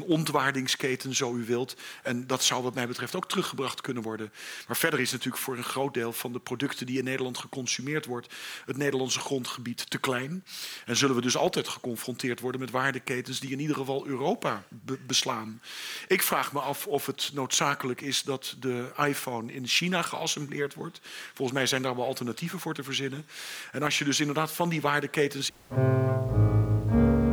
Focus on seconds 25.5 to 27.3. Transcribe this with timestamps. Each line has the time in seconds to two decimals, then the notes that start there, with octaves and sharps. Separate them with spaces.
25.72 A2 C3
26.26 A1 G#2
26.89 C#2 A#3